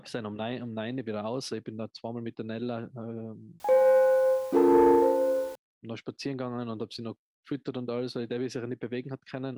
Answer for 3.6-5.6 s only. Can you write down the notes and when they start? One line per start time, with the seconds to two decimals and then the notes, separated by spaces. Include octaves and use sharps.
3.64 C5 G#5
4.52 C#4 F4 A4 A#4 A5
5.02 C5